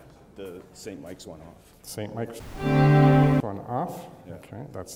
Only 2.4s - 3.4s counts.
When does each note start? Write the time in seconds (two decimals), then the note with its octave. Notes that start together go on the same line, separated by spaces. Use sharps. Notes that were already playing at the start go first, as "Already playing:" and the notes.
2.59 D3 A3 C4 G4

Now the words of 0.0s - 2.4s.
the St. Mike's one off. St. Mike's